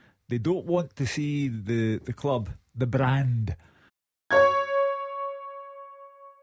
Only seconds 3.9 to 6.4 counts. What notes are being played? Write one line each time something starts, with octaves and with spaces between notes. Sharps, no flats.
C#5 C#6 G#6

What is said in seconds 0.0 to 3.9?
They don't want to see the, the club, the brand,